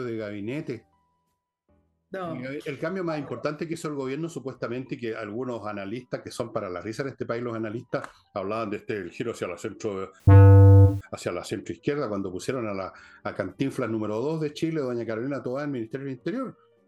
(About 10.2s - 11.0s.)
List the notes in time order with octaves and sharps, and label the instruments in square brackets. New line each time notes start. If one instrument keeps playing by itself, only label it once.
[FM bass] G2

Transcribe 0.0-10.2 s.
de gabinete, el cambio más importante que hizo el gobierno, supuestamente, que algunos analistas, que son para la risa en este país, los analistas, hablaban de este el giro hacia la centro,